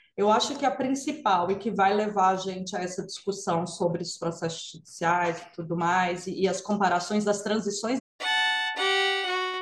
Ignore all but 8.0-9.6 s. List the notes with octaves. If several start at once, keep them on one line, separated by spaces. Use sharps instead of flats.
F#5 A5
G4 F#5
F#4